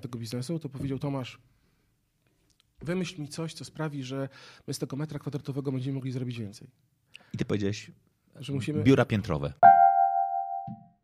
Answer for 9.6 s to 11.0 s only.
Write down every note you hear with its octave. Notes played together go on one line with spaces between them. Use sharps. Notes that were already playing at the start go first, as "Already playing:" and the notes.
F5 G5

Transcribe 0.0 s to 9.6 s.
tego biznesu, to powiedział Tomasz, wymyśl mi coś, co sprawi, że my z tego metra kwadratowego będziemy mogli zrobić więcej. I ty powiedziałeś, że musimy... Biura piętrowe.